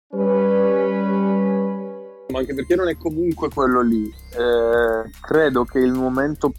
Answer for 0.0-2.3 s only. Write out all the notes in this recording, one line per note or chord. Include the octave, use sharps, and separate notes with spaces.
G3 C#4 B4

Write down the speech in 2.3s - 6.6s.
ma anche perché non è comunque quello lì. Eh, credo che il momento